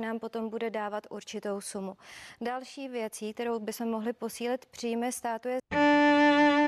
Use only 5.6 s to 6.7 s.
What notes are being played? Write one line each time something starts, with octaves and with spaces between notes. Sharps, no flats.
D4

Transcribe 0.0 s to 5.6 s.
nám potom bude dávat určitou sumu. Další věcí, kterou bychom mohli posílit příjmy státu, je